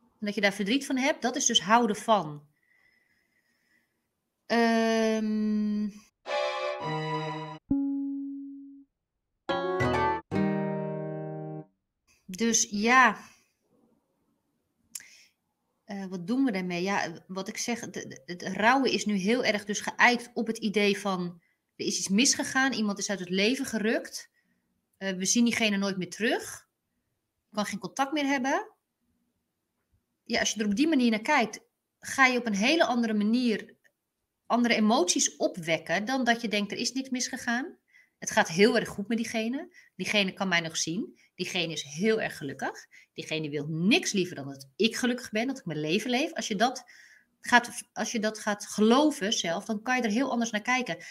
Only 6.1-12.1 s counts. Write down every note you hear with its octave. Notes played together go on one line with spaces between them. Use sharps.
F#4 C5 D5 E5 G#5 D6
D#3 B5
C#4
F3 C#4 G5 B5 G7
F#4
E1 E2 B4 C5 D#5 B5
A3 D5 A5
E3
D#3 G3 D#4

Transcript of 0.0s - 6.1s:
en dat je daar verdriet van hebt, dat is dus houden van. Um,